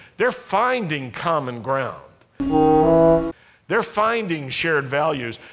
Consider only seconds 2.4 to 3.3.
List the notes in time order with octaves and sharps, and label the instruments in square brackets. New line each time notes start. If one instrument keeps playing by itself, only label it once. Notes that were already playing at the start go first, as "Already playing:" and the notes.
Already playing: [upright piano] C#4
[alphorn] D#3
E3